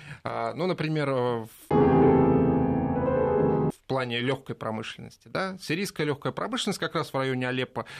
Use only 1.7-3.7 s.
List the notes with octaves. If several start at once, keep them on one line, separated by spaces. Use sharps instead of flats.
F#1 E2 C3 E3 A3 G#4
G4
G#4
A4
B4
C5
A4
G#4
F2 C3 D#3 F#3 A3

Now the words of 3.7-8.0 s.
плане легкой промышленности. Да? Сирийская легкая промышленность как раз в районе Алеппо